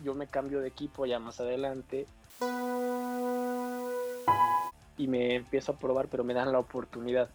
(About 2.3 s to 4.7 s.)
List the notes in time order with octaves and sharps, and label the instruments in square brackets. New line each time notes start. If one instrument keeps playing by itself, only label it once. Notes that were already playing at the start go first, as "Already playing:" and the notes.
[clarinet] B3 [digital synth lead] B4
[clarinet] G#5 [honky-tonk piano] B5